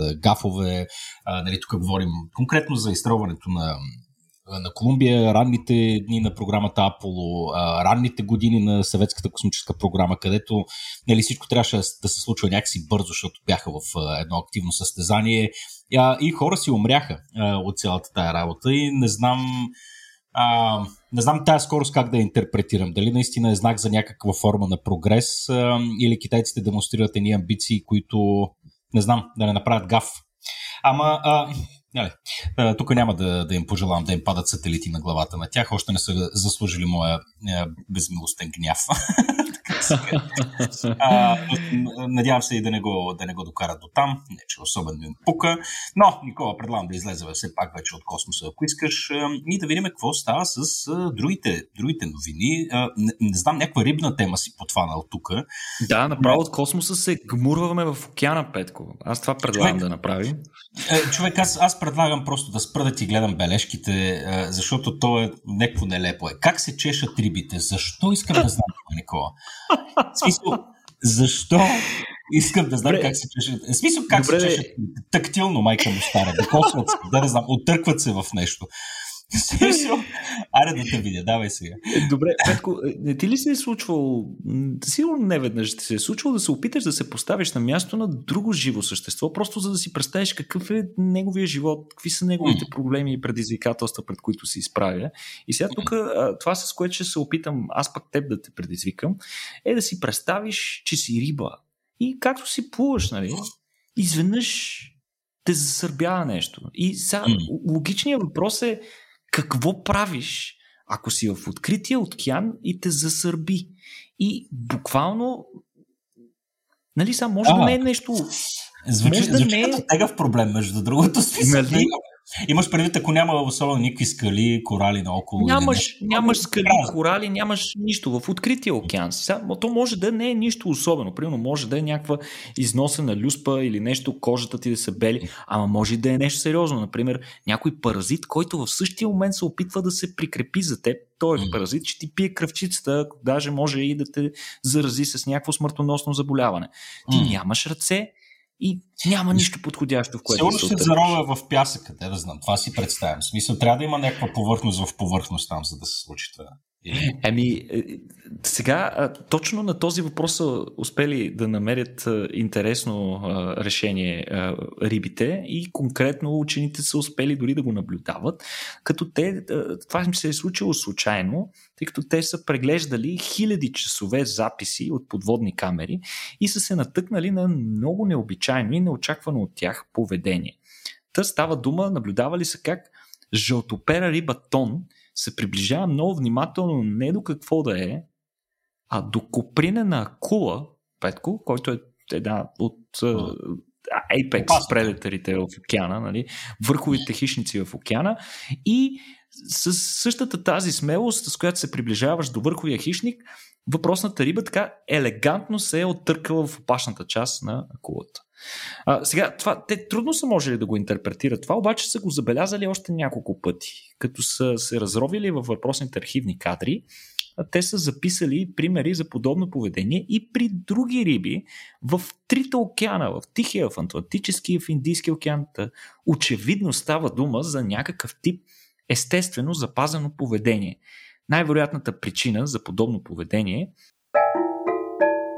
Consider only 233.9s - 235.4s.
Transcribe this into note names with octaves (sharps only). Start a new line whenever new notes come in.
A#4 D5 E5 F5 G5 G#5
E4 F4
F#4 A4 F5
E4 D5 A5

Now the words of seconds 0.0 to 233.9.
гафове. нали, тук говорим конкретно за изстрелването на на Колумбия, ранните дни на програмата Аполо, ранните години на съветската космическа програма, където нали, всичко трябваше да се случва някакси бързо, защото бяха в едно активно състезание и хора си умряха от цялата тая работа и не знам а, не знам тази скорост как да я интерпретирам. Дали наистина е знак за някаква форма на прогрес а, или китайците демонстрират едни амбиции, които не знам, да не направят гаф. Ама, а, нали, тук няма да, да им пожелавам да им падат сателити на главата на тях. Още не са заслужили моя безмилостен гняв. а, надявам се и да не го, да не го докарат до там, не че особено им пука. Но, Никола, предлагам да излезе все пак вече от космоса, ако искаш, и да видим какво става с другите, другите новини. Не, не знам, някаква рибна тема си потванал тук. Да, направо от космоса се гмурваме в океана, Петко. Аз това предлагам човек, да направим. Е, човек, аз, аз предлагам просто да спра да ти гледам бележките, защото то е някакво нелепо. Е. Как се чешат рибите? Защо искам да знам Никола? Смисъл, защо искам да знам Добре. как се чеше. Смисъл, как Добре. се чеше тактилно, майка му стара. Докосват се, да не знам, оттъркват се в нещо. Аре да те видя, давай сега. Добре, Петко, не ти ли се е случвало, сигурно не веднъж ти се е случвало да се опиташ да се поставиш на място на друго живо същество, просто за да си представиш какъв е неговия живот, какви са неговите проблеми и предизвикателства, пред които се изправя. И сега тук това, с което ще се опитам аз пък теб да те предизвикам, е да си представиш, че си риба. И както си плуваш, нали, изведнъж те засърбява нещо. И сега логичният въпрос е какво правиш, ако си в открития океан и те засърби. И буквално, нали, сега може а, да не е нещо. Звучи, може да звучи не е... като проблем, между другото. Нали? Имаш предвид, ако няма особено никакви скали, корали наоколо. Нямаш, нямаш скали, корали, нямаш нищо в открития океан. Сега, то може да не е нищо особено. Примерно може да е някаква износена люспа или нещо, кожата ти да се бели, ама може да е нещо сериозно. Например, някой паразит, който в същия момент се опитва да се прикрепи за теб. Той е паразит, че ти пие кръвчицата, даже може и да те зарази с някакво смъртоносно заболяване. Ти нямаш ръце, и няма нищо подходящо, в което Сигурно ще заровя в пясъка, да знам. Това си представям. В смисъл, трябва да има някаква повърхност в повърхност там, за да се случи това. Еми, е, сега точно на този въпрос са успели да намерят интересно решение рибите и конкретно учените са успели дори да го наблюдават, като те, това им се е случило случайно, тъй като те са преглеждали хиляди часове записи от подводни камери и са се натъкнали на много необичайно и неочаквано от тях поведение. Та става дума, наблюдавали са как жълтопера риба тон– се приближава много внимателно не до какво да е, а до копринена акула, Петко, който е една от uh, Apex предаторите в океана, нали? върховите хищници в океана и с същата тази смелост, с която се приближаваш до върховия хищник, въпросната риба така елегантно се е оттъркала в опашната част на акулата. А, сега, това, те трудно са можели да го интерпретират това, обаче са го забелязали още няколко пъти, като са се разровили във въпросните архивни кадри. те са записали примери за подобно поведение и при други риби в трите океана, в Тихия, в Атлантическия, в Индийския океан. Очевидно става дума за някакъв тип естествено запазено поведение. Най-вероятната причина за подобно поведение